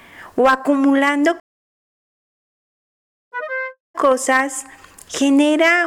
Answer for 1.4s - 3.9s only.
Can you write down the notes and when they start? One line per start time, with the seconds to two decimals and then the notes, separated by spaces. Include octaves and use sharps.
3.33 B4
3.41 D#5
3.49 C5